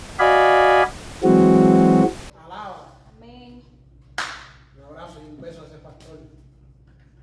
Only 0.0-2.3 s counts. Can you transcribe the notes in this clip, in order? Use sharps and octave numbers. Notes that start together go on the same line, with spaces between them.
F#4 D5 D#5 F5 G#5 B5
E3 F#3 G#3 C4 F#4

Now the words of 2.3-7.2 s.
Alaba. Amén. Un abrazo y un beso a ese pastor.